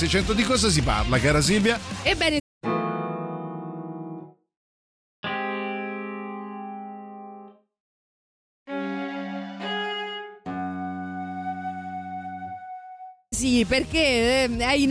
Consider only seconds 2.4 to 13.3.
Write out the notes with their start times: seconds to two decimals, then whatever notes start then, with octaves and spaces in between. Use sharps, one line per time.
2.63 D#3 E3 F#3 A3 B3 F4
5.24 G#3 C4 G4
8.68 G3 C#4 F5 F#5
9.58 G#4
10.46 F#2 F#5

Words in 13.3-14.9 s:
sì, perché eh, è in